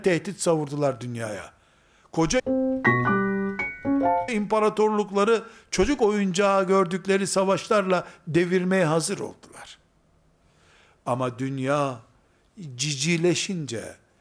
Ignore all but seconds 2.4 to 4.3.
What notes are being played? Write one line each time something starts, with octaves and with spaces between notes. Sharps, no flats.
C4
B2 C#6 A#6 B6
G3 D6 F#6
C#7
C#4
C5 F5 A5